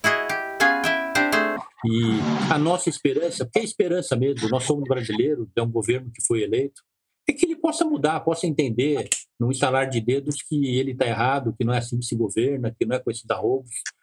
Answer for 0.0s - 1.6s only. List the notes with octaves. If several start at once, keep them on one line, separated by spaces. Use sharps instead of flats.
E4 F#4 G#4 D#5
G4
B3 C#4 F4 G#4 G#5
E4 E5 G5
C4 D4 G4 C5
A3 G#4 C5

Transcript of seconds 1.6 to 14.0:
E a nossa esperança, porque é esperança mesmo, nós somos brasileiros, é um governo que foi eleito, é que ele possa mudar, possa entender, num instalar de dedos, que ele está errado, que não é assim que se governa, que não é com esses arroubos,